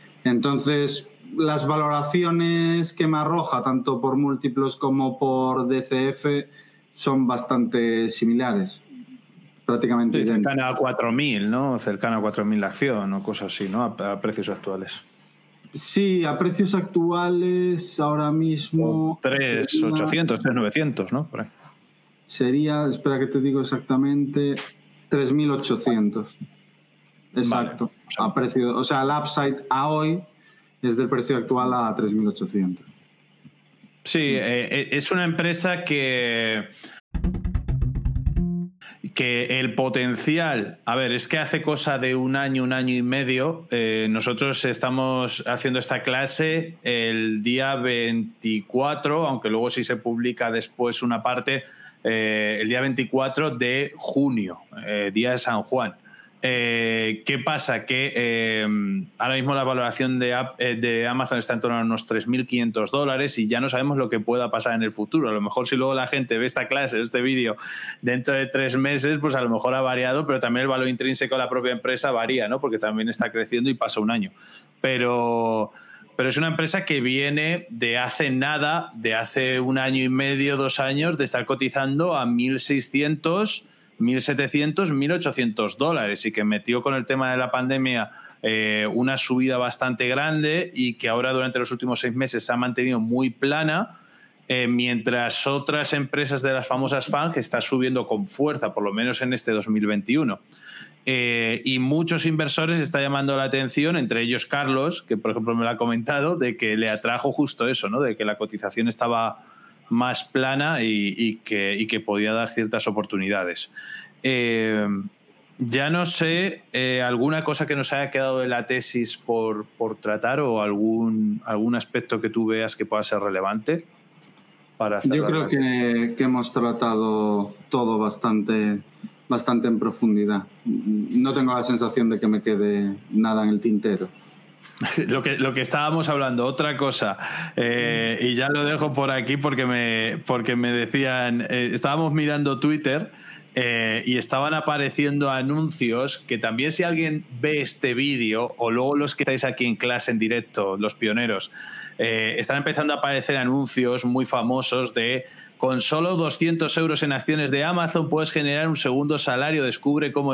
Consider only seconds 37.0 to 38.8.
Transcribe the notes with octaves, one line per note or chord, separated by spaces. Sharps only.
E3
F3
G3
F3
D3
C3
B2
A2
B2
C3
D3
F3